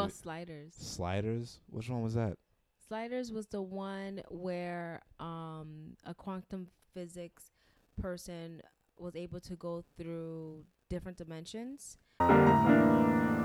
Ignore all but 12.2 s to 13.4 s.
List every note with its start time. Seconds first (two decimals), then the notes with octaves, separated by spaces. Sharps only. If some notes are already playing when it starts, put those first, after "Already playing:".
Already playing: F2 A#5
12.29 D3 G3 A#3 D4
12.47 A2 A#5
12.65 E3 A#3 D4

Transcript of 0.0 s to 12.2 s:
about Sliders? Sliders. Which one was that? Sliders was the one where um, a quantum physics person was able to go through different dimensions